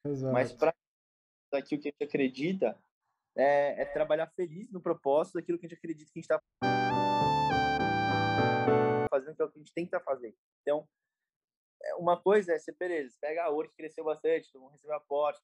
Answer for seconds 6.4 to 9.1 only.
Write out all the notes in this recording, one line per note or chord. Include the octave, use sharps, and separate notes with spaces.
B2 G3 D4 G5
B2 G3 D4 A5
D2 D3 A3 C4
D2 D3 A3 C4 G5
A2 E3 G3 D4 G5
A2 E3 G3 D4
B2 A3 D4 A4
B2 A3 D4 A4 F#5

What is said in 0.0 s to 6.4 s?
Exato. Mas para aqui o que a gente acredita é, é, trabalhar feliz no propósito daquilo que a gente acredita que a gente está